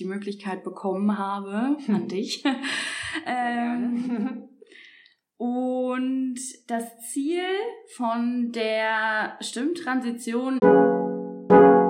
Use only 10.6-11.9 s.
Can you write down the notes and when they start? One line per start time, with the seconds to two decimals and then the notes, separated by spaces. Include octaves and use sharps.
10.62 F#3 A#3 C#4 G#4 B4
11.50 F#3 A#3 C#4 G#4 B4